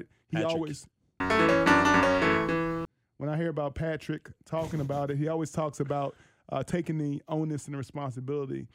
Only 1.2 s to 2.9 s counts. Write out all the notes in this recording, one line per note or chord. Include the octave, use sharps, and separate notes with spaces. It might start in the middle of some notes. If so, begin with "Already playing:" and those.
Already playing: F#2
A3
E3
C#4
F#2 D4
D4
F#2
C#4
E3 A3
E3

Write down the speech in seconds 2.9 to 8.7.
When I hear about Patrick talking about it, he always talks about uh, taking the onus and the responsibility.